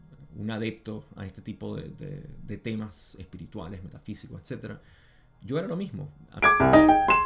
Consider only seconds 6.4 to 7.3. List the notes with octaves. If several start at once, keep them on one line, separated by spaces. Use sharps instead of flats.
D6 G#6 D7
C2
D#4 D#5
G5
C6 E7